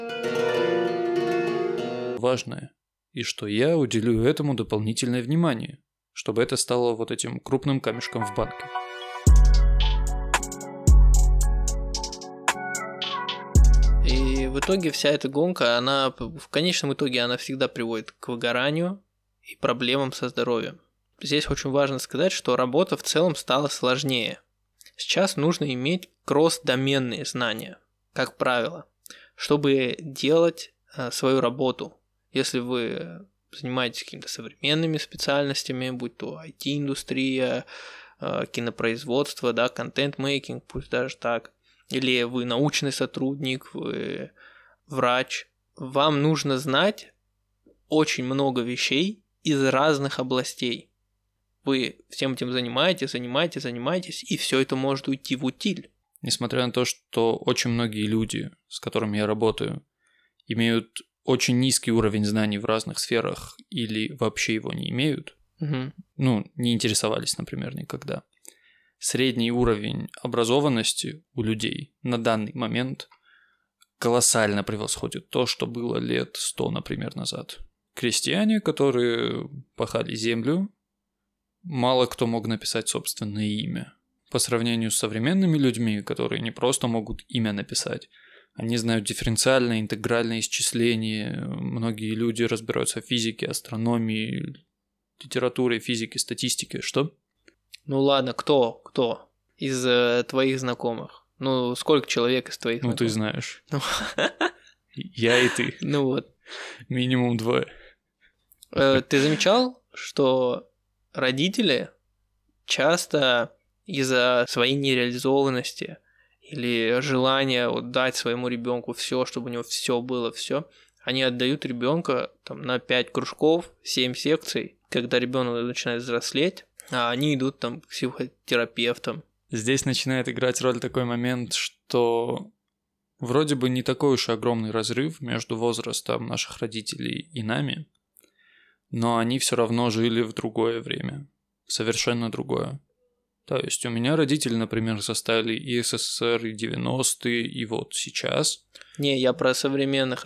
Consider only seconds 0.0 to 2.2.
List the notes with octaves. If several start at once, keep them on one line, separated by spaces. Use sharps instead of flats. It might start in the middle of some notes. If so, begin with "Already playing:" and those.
Already playing: A#3
B4
B2 A#3 A#4
A#4 B4
D5
F3 A#3 B4
F3 A#3
F4
F3 A#3 F#4
F4 F#4
F3 A#3 G#4
B2 A#3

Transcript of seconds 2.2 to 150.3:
важное, и что я уделю этому дополнительное внимание, чтобы это стало вот этим крупным камешком в банке. В итоге вся эта гонка, она в конечном итоге она всегда приводит к выгоранию и проблемам со здоровьем. Здесь очень важно сказать, что работа в целом стала сложнее. Сейчас нужно иметь кросс-доменные знания, как правило, чтобы делать э, свою работу. Если вы занимаетесь какими-то современными специальностями, будь то IT-индустрия, э, кинопроизводство, да, контент-мейкинг, пусть даже так, или вы научный сотрудник, вы врач, вам нужно знать очень много вещей из разных областей. Вы всем этим занимаетесь, занимаетесь, занимаетесь, и все это может уйти в утиль. Несмотря на то, что очень многие люди, с которыми я работаю, имеют очень низкий уровень знаний в разных сферах или вообще его не имеют, угу. ну, не интересовались, например, никогда. Средний уровень образованности у людей на данный момент– колоссально превосходит то, что было лет сто, например, назад. Крестьяне, которые пахали землю, мало кто мог написать собственное имя. По сравнению с современными людьми, которые не просто могут имя написать, они знают дифференциальное, интегральное исчисление, многие люди разбираются в физике, астрономии, литературе, физике, статистике. Что? Ну ладно, кто? Кто? Из э, твоих знакомых? Ну, сколько человек из твоих? Ну, знакомых? ты знаешь. Ну. Я и ты. Ну вот. Минимум двое. Э, ты замечал, что родители часто из-за своей нереализованности или желания вот дать своему ребенку все, чтобы у него все было, все, они отдают ребенка там на 5 кружков, 7 секций, когда ребенок начинает взрослеть, а они идут там к психотерапевтам, Здесь начинает играть роль такой момент, что вроде бы не такой уж и огромный разрыв между возрастом наших родителей и нами, но они все равно жили в другое время, совершенно другое. То есть у меня родители, например, застали и СССР, и 90-е, и вот сейчас. Не, я про современных